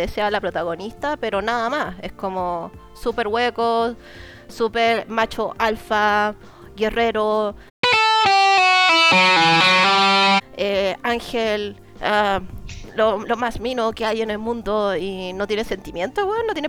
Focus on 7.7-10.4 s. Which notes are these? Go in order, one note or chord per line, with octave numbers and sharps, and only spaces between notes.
B4
A4
G4
F#4
E4
F#3
E3
F#3
G3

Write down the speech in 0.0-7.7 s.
desea la protagonista, pero nada más, es como súper hueco, súper macho alfa, guerrero,